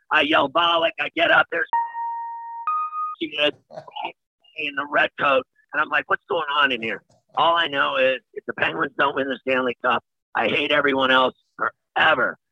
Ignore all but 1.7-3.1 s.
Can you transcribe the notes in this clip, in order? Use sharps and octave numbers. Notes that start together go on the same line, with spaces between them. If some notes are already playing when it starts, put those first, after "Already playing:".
A#5
D#6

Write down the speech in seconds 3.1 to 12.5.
She is in the red coat, and I'm like, "What's going on in here?" All I know is if the Penguins don't win the Stanley Cup, I hate everyone else forever.